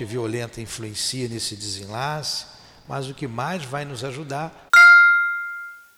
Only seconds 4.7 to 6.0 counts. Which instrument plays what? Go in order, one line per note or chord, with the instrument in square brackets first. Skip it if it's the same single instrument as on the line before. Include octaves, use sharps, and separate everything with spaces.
[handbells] F6 C7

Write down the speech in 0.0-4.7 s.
violenta influencia nesse desenlace, mas o que mais vai nos ajudar